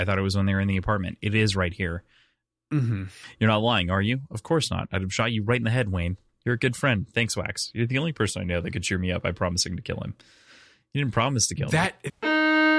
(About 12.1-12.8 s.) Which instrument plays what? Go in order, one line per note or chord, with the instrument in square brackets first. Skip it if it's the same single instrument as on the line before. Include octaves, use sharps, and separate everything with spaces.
[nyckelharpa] D#4